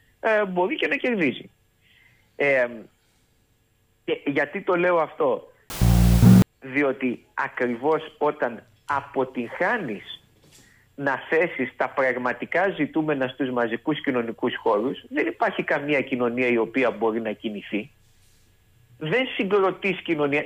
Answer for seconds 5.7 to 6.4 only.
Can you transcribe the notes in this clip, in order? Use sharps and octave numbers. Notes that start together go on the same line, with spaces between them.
A#1
A#2 F#3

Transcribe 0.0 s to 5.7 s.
ε, μπορεί και να κερδίζει. Ε, και γιατί το λέω αυτό,